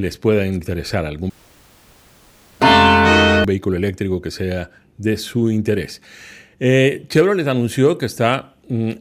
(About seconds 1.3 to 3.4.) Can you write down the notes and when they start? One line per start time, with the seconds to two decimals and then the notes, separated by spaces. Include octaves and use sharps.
2.62 F2 C3 G#3 A3 C#4 F4 D5 F#6
3.03 D#3 F#4 D#5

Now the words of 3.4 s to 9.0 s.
vehículo eléctrico que sea de su interés. Eh, Chevrolet anunció que está mm,